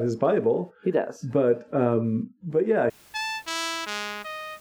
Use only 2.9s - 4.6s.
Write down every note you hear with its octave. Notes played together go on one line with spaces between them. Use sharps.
A5
E4
G#3
D#5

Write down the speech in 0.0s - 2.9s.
his Bible. He does. But um, but yeah,